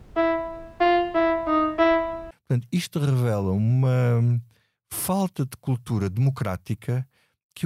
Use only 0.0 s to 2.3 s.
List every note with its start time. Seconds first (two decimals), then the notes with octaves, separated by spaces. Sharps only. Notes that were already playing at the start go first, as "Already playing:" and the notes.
0.16 E4
0.81 F4
1.14 E4
1.46 D#4
1.79 E4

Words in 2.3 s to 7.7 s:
Portanto, isto revela uma falta de cultura democrática que